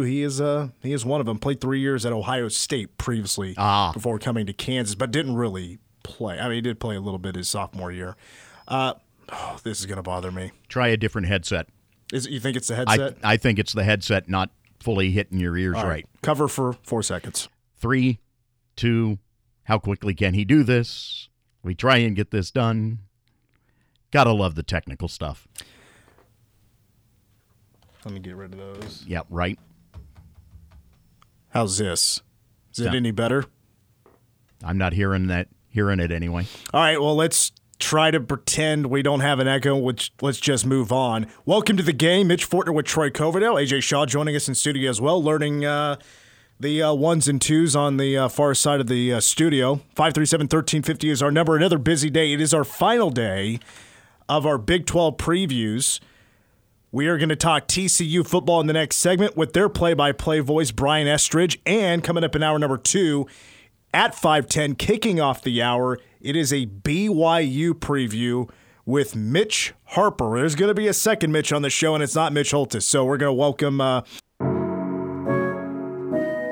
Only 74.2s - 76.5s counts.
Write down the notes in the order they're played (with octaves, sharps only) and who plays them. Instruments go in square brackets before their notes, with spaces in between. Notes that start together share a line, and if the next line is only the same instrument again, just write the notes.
[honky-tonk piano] F#2 C#3 F#3 A3 E4
[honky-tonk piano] C#3 F#3 A3 [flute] C#5
[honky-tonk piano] E3 B3 D#4 [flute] D#5